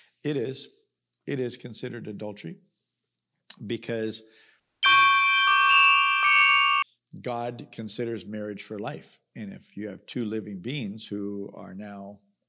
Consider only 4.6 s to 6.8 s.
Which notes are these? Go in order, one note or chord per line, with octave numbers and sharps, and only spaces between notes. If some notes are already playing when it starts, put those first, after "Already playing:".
C#6 G6 D7 G7
D6
E7 F7
D6 C#7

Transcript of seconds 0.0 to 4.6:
It is. It is considered adultery because